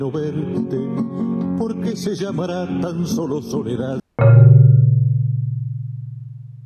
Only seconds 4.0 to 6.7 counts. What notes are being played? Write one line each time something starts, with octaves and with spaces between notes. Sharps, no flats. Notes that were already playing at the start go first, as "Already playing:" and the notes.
A#2 C#3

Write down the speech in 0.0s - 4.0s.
no verte, porque se llamará tan solo soledad